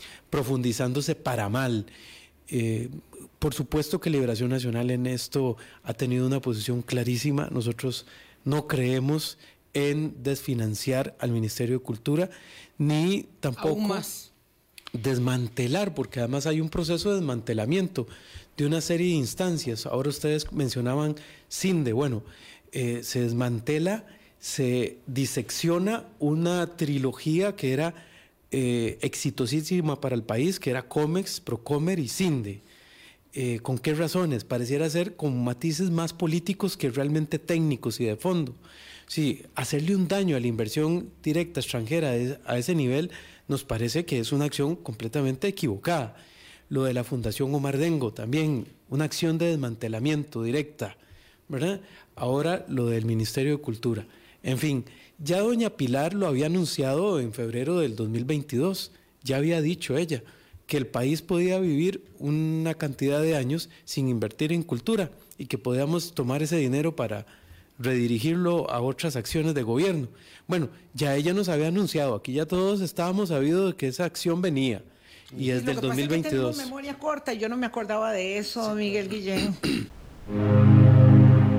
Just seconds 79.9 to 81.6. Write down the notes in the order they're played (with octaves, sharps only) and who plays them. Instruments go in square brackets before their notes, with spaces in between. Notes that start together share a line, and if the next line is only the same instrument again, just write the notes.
[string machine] G#2 C3